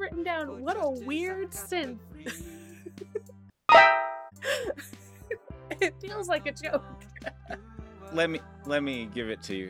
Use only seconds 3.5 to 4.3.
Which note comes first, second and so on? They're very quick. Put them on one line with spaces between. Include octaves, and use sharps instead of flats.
D#6 A#5 E5 G5